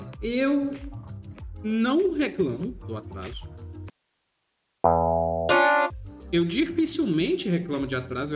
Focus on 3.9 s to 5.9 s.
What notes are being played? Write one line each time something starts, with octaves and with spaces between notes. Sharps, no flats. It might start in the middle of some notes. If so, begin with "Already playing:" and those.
E2
C#4 D4 F4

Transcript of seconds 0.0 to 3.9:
eu não reclamo do atraso.